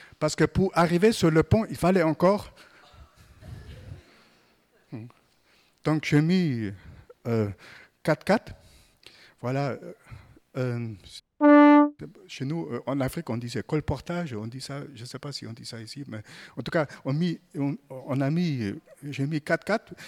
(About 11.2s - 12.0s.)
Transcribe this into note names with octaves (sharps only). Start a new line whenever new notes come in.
D4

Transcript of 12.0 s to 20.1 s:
chez nous, en Afrique, on disait colportage, on dit ça, je ne sais pas si on dit ça ici, mais en tout cas, on, a mis, j'ai mis 4-4.